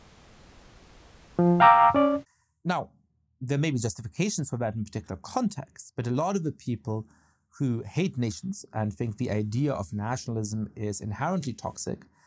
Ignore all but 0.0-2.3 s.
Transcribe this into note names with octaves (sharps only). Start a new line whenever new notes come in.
F3
F5 G5 A#5 D6 E6
C#4 D5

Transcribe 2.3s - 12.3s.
Now, there may be justifications for that in particular contexts, but a lot of the people who hate nations and think the idea of nationalism is inherently toxic